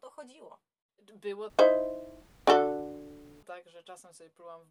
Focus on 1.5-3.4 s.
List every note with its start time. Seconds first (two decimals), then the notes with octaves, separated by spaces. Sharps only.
1.59 D#4 E4 C5
2.47 D3 F#4 A4